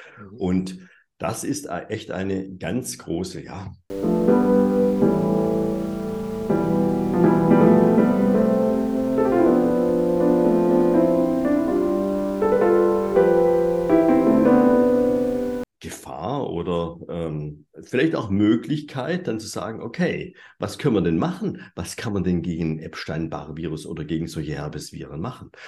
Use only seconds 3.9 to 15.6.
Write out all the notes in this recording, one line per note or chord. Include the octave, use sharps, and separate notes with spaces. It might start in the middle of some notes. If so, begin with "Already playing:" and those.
Already playing: G2
F3 A3
G3 B3
A2 E3 G3
A2
B2 E3 G3
F3
E3 G3
G3
F3 A3
C3 G3 B3
A3 C4
C3
A4
G4
F4
E4
F3 B3 D4
B3 D4
A3 C4
B3 D4
C4 E4
D4
E4
G3 D4 F4
A4
B4
F4 A4
F3 G4 B4
E3 E4 G4
C4 E4
D3 A3 C4
E4
B3 D4
C3